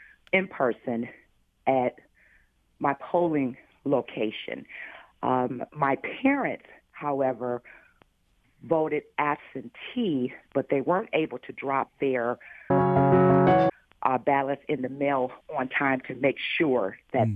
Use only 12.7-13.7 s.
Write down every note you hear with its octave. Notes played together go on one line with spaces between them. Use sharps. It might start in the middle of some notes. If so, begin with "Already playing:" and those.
Already playing: C#3 F#3 C#5
C#4
C#3
F#3
C#3
E3 C#5 F#5